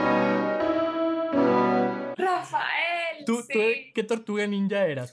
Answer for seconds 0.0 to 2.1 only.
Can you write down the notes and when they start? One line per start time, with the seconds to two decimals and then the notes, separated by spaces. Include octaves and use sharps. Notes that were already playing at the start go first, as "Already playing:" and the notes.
Already playing: B2 G3 C#4 D#4
0.60 E4
1.33 B2 G3 B3 C#4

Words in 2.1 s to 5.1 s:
Rafael. ¿Tú, sí. tú, ¿Qué tortuga ninja eras?